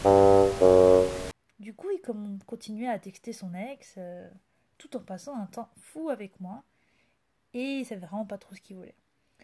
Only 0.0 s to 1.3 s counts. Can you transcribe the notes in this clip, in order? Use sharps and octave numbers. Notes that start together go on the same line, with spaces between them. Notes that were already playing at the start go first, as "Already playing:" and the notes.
G2
F#2